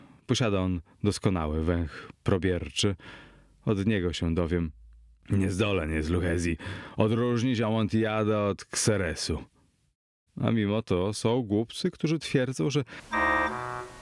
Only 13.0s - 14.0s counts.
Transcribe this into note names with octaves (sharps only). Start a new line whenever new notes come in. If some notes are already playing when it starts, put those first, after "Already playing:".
D2 D#4 E4 C5 D6 A#6
B2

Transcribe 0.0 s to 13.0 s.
Posiada on doskonały węch probierczy. Od niego się dowiem. Nie zdolę nie z Luchezji odróżnić Amontillada od Xeresu. A mimo to są głupcy, którzy twierdzą, że